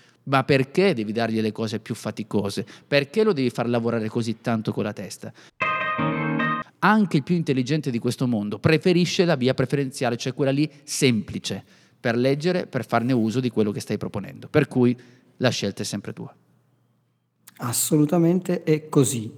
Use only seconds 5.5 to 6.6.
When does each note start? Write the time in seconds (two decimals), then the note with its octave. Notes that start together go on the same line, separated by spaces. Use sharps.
5.62 C5 D#5
5.80 C5 D#5
5.98 D#3 A#3 C#4
6.12 A4 C5
6.39 C5 D#5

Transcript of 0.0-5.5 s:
ma perché devi dargli le cose più faticose? Perché lo devi far lavorare così tanto con la testa?